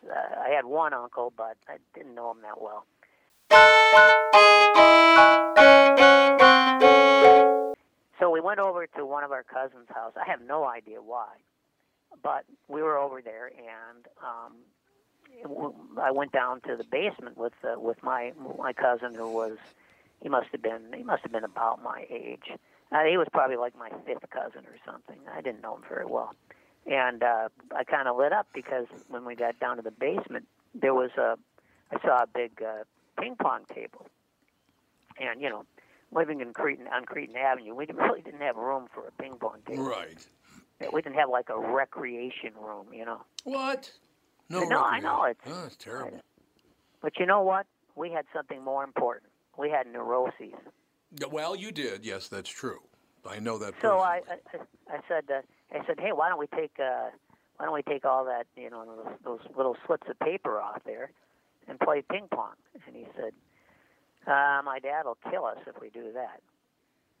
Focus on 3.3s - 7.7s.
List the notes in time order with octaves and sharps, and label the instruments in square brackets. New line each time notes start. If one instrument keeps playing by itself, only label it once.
[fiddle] A4 [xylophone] D#5 A5 C6 F#6
[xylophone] D#5 A5 C6 F#6
[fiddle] G#4 [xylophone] D#5 G#5 C6 D#6
[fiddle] E4 [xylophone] D#5 G#5 C6 D#6
[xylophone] D#5 G#5 C#6 F#6
[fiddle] C#4 [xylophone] D#5 G#5 C#6 F#6
[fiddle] C#4 [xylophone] C5 F#5 C#6 F#6
[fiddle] C4 [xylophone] C5 F#5 C#6 F#6
[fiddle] C#4 [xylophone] A4 C5 F#5
[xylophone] A4 C5 F#5